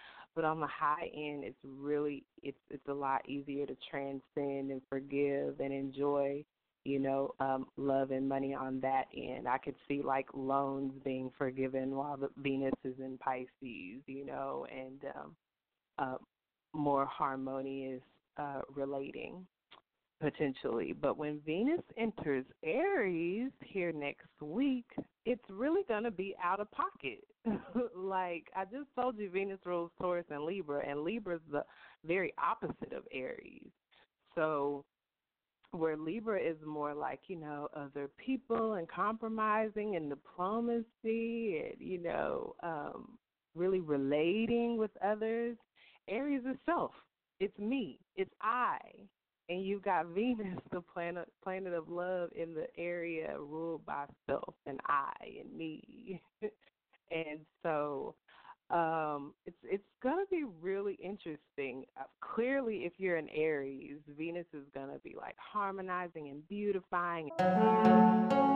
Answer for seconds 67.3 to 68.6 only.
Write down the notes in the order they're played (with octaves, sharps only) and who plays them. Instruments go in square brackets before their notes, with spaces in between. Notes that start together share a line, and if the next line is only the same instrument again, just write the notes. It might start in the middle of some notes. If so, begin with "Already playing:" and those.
Already playing: [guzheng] E4
F#3
[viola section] A3
[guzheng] F#3
C#4